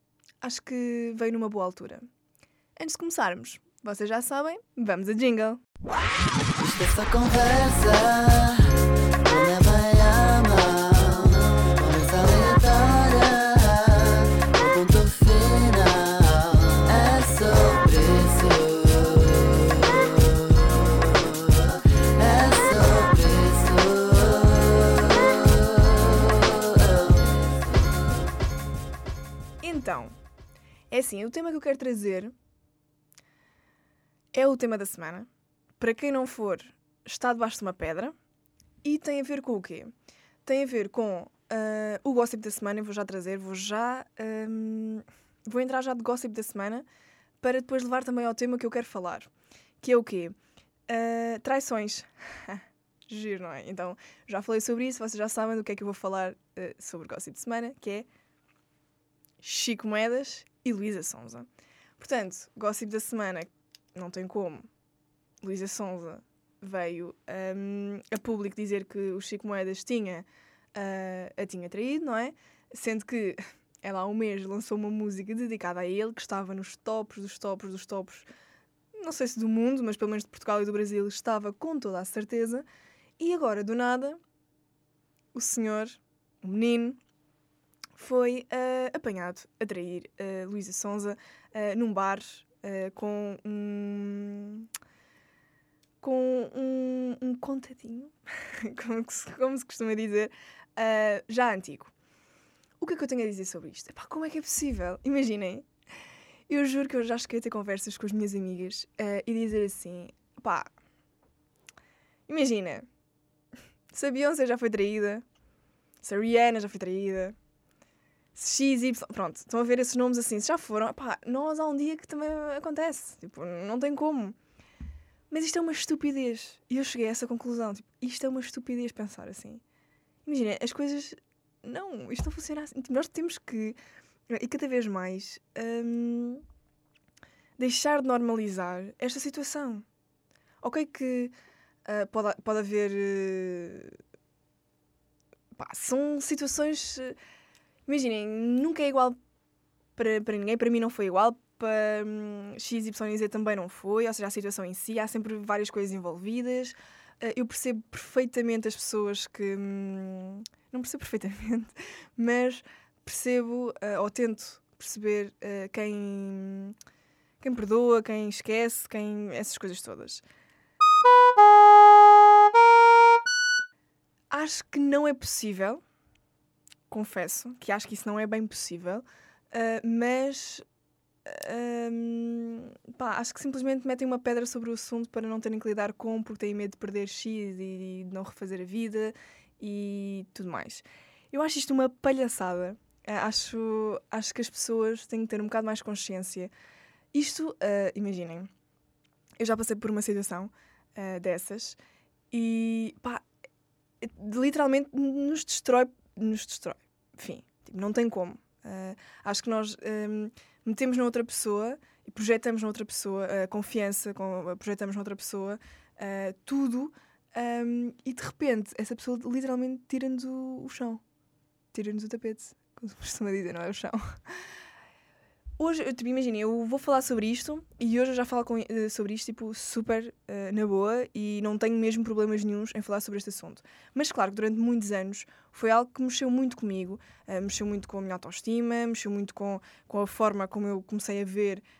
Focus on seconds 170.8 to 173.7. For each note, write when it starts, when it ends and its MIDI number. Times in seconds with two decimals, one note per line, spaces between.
170.81 171.01 87
171.05 171.29 71
171.37 172.47 68
172.54 173.15 70
173.26 173.58 90